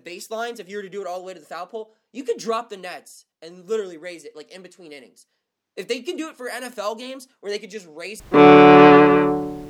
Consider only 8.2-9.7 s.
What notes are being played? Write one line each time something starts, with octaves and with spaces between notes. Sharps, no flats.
D3 F#3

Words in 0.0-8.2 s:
baselines. If you were to do it all the way to the foul pole, you could drop the nets and literally raise it like in between innings. If they can do it for NFL games where they could just raise